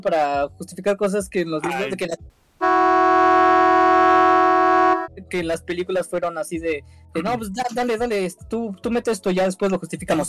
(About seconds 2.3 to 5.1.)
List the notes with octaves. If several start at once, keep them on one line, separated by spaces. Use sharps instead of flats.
E4 F#4